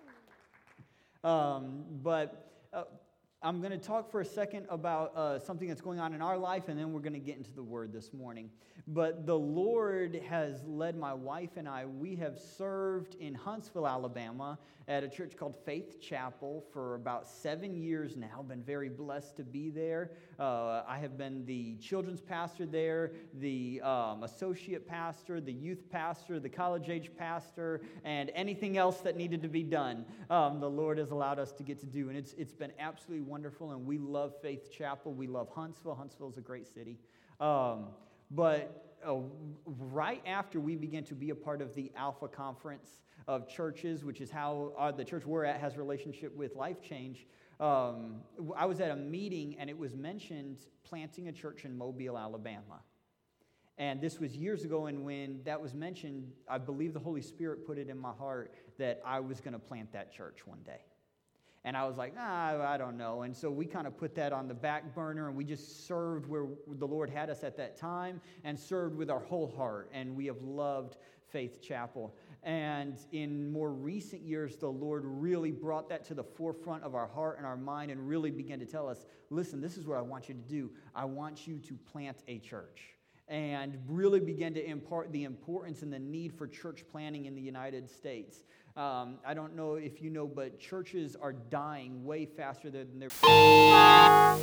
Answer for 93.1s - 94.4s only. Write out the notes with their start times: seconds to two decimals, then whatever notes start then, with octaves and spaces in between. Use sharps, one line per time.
93.23 G#1 F4 A#4 A5
93.72 F#4 G#4